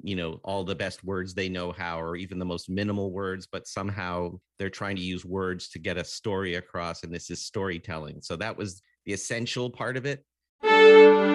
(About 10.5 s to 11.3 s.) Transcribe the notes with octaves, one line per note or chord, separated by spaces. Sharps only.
G3 D4 A4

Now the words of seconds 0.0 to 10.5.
you know, all the best words they know how, or even the most minimal words, but somehow they're trying to use words to get a story across. And this is storytelling. So that was the essential part of it